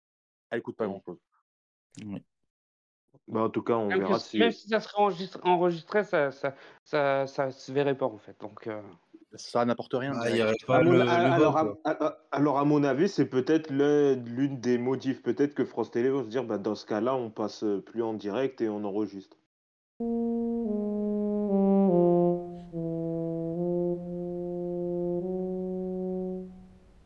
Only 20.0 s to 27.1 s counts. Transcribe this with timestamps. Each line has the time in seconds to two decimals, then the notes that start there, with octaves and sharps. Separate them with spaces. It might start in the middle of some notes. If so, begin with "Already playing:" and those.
Already playing: A#3
20.66 G#3
21.48 G3
21.90 F3
22.73 E3
23.55 F3
23.96 F3
25.21 F#3